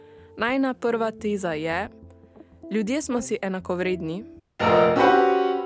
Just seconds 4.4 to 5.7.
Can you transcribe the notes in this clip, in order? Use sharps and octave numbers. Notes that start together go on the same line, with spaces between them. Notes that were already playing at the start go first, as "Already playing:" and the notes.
F1 A#1 A#4 D#5 A#5 E6
C#4 F#4 G4 B4 C5 F#5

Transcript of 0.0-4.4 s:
najna prva teza je, ljudje smo si enakovredni,